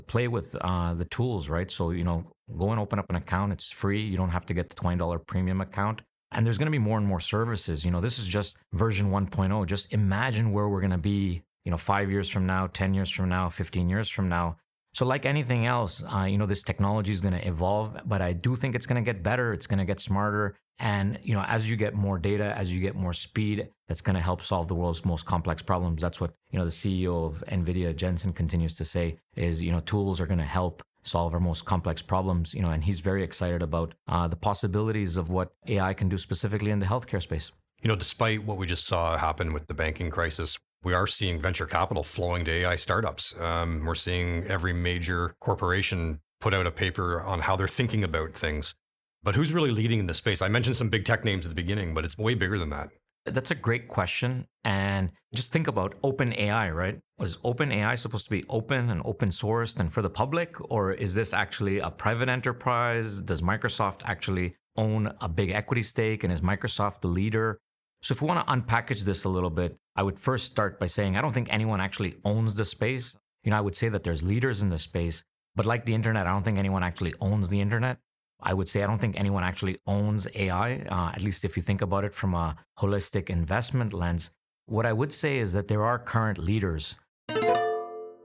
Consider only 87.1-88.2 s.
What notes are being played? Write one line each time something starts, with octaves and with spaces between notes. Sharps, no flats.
D#4
A4
F4
B4
D5